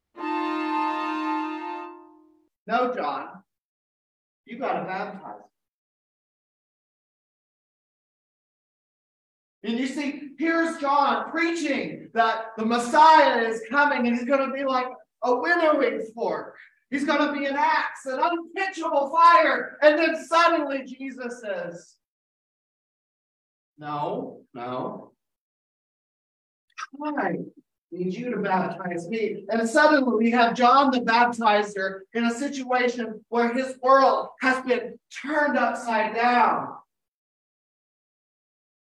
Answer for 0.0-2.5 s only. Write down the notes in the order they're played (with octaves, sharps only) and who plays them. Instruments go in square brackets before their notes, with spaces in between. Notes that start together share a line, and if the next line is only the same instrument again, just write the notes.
[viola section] D#4 F4 A5